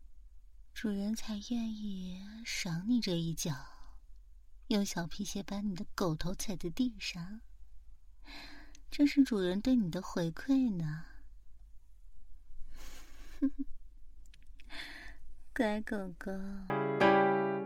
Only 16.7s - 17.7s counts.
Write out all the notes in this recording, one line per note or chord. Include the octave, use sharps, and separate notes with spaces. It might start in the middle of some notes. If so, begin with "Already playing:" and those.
Already playing: C#3 G3 C#4 E4 G#4
C#3 G3 C#4 E4 G4